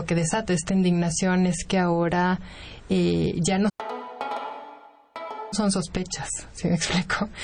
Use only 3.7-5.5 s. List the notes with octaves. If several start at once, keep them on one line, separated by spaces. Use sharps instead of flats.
A3
B3
C#4
E4
D4
E4
A4